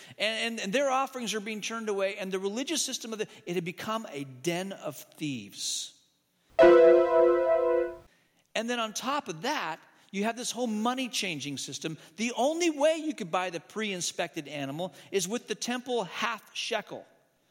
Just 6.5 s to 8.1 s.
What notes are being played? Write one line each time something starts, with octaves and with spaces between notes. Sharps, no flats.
F4 B4 C5 E5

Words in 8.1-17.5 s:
And then on top of that you have this whole money changing system. The only way you could buy the pre-inspected animal is with the temple half shekel